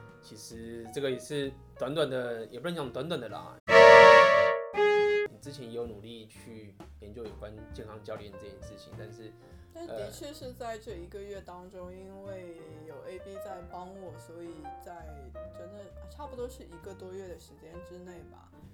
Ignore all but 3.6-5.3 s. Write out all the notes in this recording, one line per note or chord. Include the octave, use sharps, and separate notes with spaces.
A#4 C#5 D5 E5
G#4